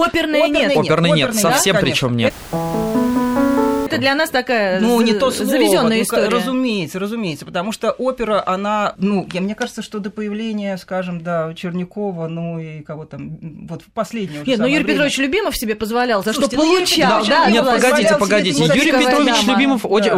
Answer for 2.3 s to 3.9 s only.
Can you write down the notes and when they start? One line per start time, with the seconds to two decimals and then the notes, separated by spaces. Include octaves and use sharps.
2.53 E3
2.74 A3
2.95 B3
3.16 B3
3.36 C#4
3.57 A4